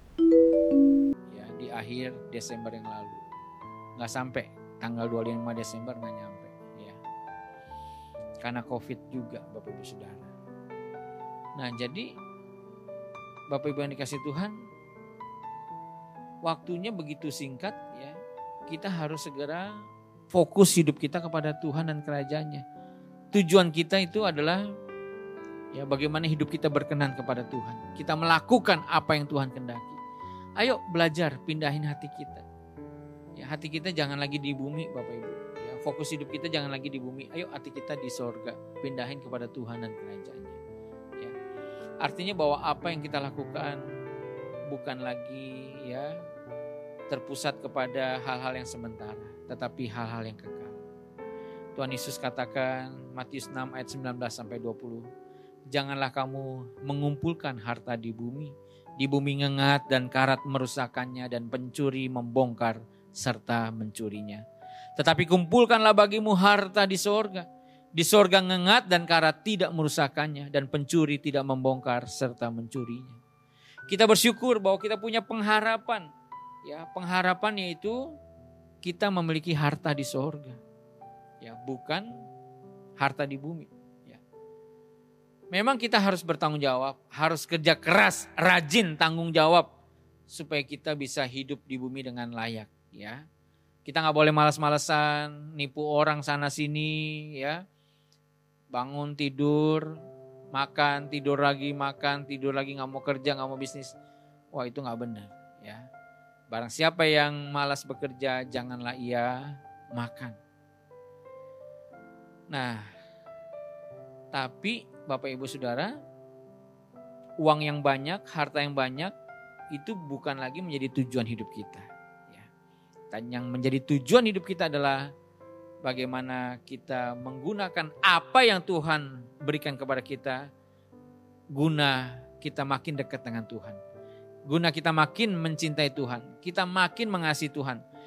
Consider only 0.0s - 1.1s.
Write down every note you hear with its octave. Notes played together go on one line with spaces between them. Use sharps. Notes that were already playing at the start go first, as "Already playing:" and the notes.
E4
B4
D5
C#4